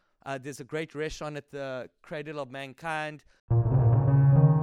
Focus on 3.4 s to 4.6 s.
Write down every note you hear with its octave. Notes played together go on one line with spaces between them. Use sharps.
A#2
A2
C3
A#2
C#3
C#3
D#3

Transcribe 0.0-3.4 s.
Uh, there's a great restaurant at the Cradle of Mankind,